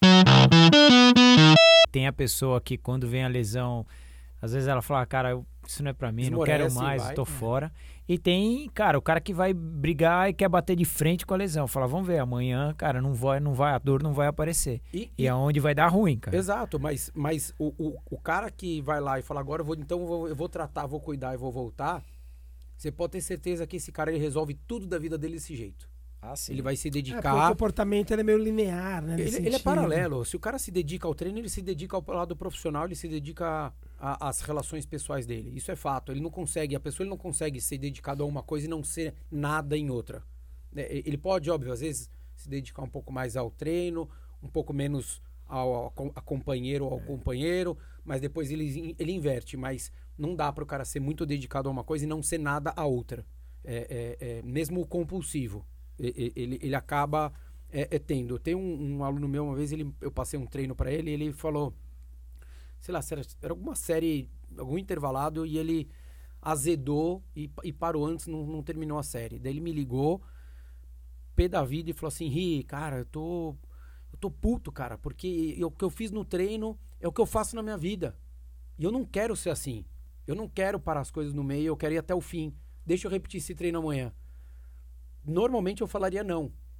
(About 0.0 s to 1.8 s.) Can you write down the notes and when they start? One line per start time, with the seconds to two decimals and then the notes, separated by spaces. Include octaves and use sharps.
0.03 F#3
0.26 C2
0.52 E3
0.73 D4
0.89 B3
1.16 B3
1.37 D#3
1.56 E5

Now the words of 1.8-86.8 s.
Tem a pessoa que quando vem a lesão, às vezes ela fala, cara, isso não é para mim, Esmorece, não quero mais, vai, tô fora. E tem, cara, o cara que vai brigar e quer bater de frente com a lesão. Fala, vamos ver, amanhã, cara, não vai, não vai, a dor não vai aparecer. E, e, e é onde vai dar ruim, cara. Exato, mas, mas o, o, o cara que vai lá e fala, agora eu vou, então eu vou, eu vou tratar, vou cuidar e vou voltar você pode ter certeza que esse cara ele resolve tudo da vida dele desse jeito. Ah, sim. Ele vai se dedicar. É, o comportamento ele é meio linear, né? Ele, ele, é paralelo. Se o cara se dedica ao treino, ele se dedica ao lado profissional, ele se dedica às relações pessoais dele. Isso é fato. Ele não consegue, a pessoa ele não consegue ser dedicado a uma coisa e não ser nada em outra. É, ele pode, óbvio, às vezes se dedicar um pouco mais ao treino, um pouco menos ao, a companheiro ou ao é. companheiro, mas depois ele, ele inverte. Mas não dá para o cara ser muito dedicado a uma coisa e não ser nada a outra. É, é, é mesmo o compulsivo, ele, ele, acaba é, é tendo. Tem um, um, aluno meu, uma vez ele, eu passei um treino para ele e ele falou, sei lá, era, era alguma série, algum intervalado e ele azedou e, e parou antes, não, não terminou a série. Daí ele me ligou, pé da vida, e falou assim: Ri, cara, eu tô, eu tô puto, cara, porque o que eu fiz no treino é o que eu faço na minha vida. E eu não quero ser assim. Eu não quero parar as coisas no meio, eu quero ir até o fim. Deixa eu repetir esse treino amanhã. Normalmente eu falaria não,